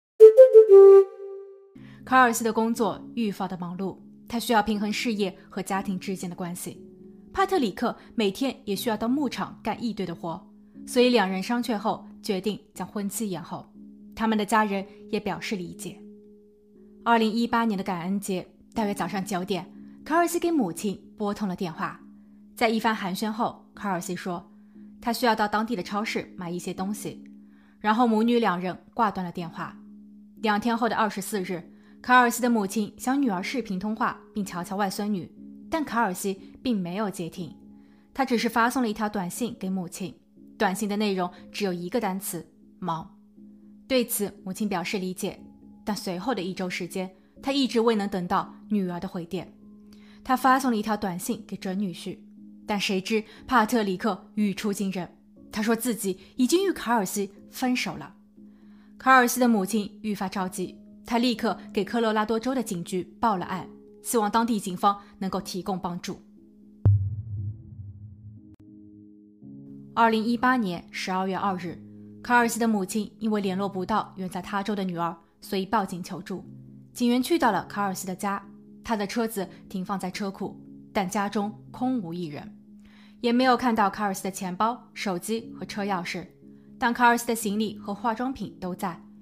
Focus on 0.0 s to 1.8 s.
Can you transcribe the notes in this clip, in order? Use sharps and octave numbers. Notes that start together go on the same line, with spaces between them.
A4
C5
A4
G4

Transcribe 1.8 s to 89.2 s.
卡尔斯的工作愈发的忙碌，他需要平衡事业和家庭之间的关系。帕特里克每天也需要到牧场干一堆的活，所以两人商榷后决定将婚期延后。他们的家人也表示理解。二零一八年的感恩节，大约早上九点，卡尔西给母亲拨通了电话，在一番寒暄后，卡尔西说。他需要到当地的超市买一些东西，然后母女两人挂断了电话。两天后的二十四日，卡尔西的母亲想女儿视频通话并瞧瞧外孙女，但卡尔西并没有接听，他只是发送了一条短信给母亲，短信的内容只有一个单词“忙”。对此，母亲表示理解，但随后的一周时间，他一直未能等到女儿的回电。他发送了一条短信给准女婿。但谁知帕特里克语出惊人，他说自己已经与卡尔西分手了。卡尔西的母亲愈发着急，他立刻给科罗拉多州的警局报了案，希望当地警方能够提供帮助。二零一八年十二月二日，卡尔西的母亲因为联络不到远在他州的女儿，所以报警求助。警员去到了卡尔西的家，他的车子停放在车库。但家中空无一人，也没有看到卡尔斯的钱包、手机和车钥匙。但卡尔斯的行李和化妆品都在，